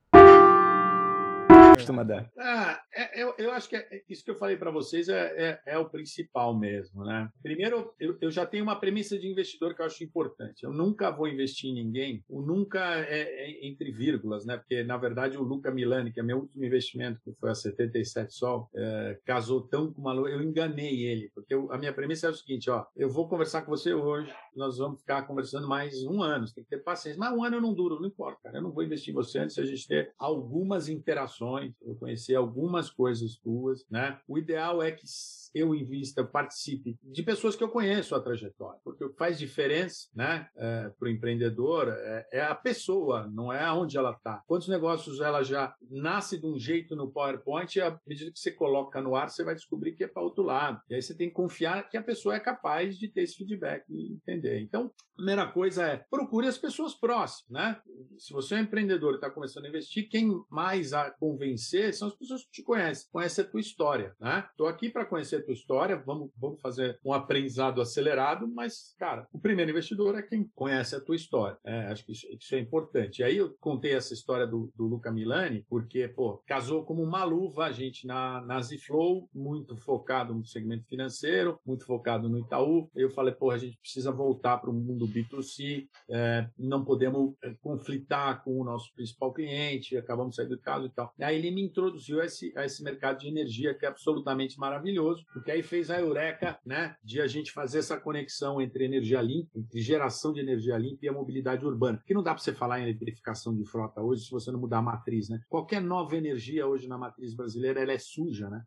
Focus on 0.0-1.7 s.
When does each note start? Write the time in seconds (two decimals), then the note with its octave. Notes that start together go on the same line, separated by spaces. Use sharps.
0.14 F4 G4
1.50 E4 F#4